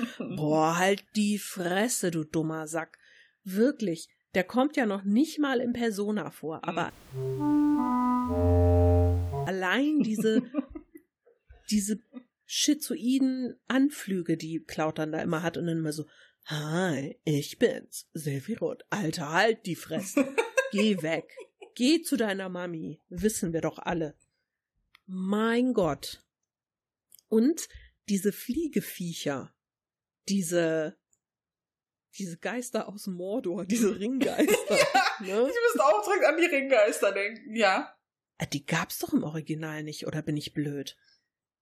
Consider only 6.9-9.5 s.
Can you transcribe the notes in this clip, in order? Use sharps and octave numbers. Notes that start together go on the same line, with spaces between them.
C3
D4
B3
F2
C#3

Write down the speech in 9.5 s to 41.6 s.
allein diese, diese schizoiden Anflüge, die Cloud dann da immer hat und dann immer so, hi, ich bin's, Sephiroth. Alter, halt die Fresse. Geh weg. Geh zu deiner Mami. Wissen wir doch alle. Mein Gott. Und diese Fliegeviecher, diese, diese Geister aus Mordor, diese Ringgeister, ne? Ich müsste auch direkt an die Ringgeister denken, ja. Ah, Die gab's doch im Original nicht, oder bin ich blöd?